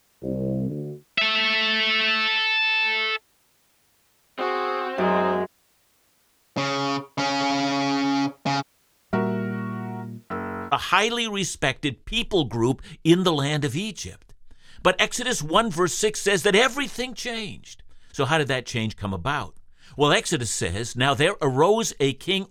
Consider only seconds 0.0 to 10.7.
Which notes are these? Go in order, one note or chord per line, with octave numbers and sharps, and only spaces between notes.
C2
D2
A4 E5
C4 F#4 G#4
F#2 G#3 D#4
C#3
C#3 C#4
C#3
A#2 G3 F#4 A#4 E5
F#1 E6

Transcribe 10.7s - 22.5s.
a highly respected people group in the land of Egypt. But Exodus 1 verse 6 says that everything changed. So, how did that change come about? Well, Exodus says, Now there arose a king